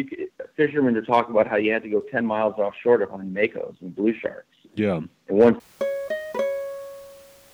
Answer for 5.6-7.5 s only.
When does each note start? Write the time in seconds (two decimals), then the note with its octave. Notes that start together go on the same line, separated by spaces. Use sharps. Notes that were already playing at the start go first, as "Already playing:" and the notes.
5.81 C#5
6.10 D#5
6.34 B4
6.39 C#5